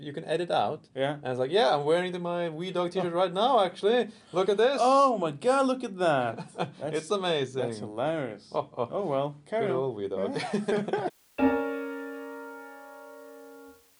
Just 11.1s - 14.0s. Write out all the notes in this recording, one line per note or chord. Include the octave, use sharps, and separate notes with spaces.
C#4 A#4 D5 G#5 E7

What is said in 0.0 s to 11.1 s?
You can edit out. yeah. And it's like, yeah, I'm wearing the, my Wee Dog T-shirt right now. Actually, look at this. Oh my God! Look at that. It's amazing. that's hilarious. Oh, oh. Oh well, carry Good on. old Wee Dog.